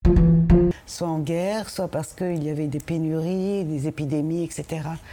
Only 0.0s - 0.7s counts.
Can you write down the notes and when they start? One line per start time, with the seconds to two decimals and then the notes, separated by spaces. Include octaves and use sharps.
0.05 F3
0.16 E3
0.50 F3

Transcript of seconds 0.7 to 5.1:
soit en guerre, soit parce qu'il y avait des pénuries, des épidémies, etc.